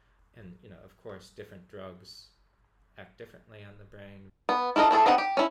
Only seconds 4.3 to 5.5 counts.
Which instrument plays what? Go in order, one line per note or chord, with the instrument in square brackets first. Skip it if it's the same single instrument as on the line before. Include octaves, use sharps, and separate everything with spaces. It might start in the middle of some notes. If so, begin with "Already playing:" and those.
[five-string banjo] B3
E4 F4 A4 A#4 D#5
A3 E4 G#4 A4
B3 C4 D#4 F#5 B5
G4
C#4 E4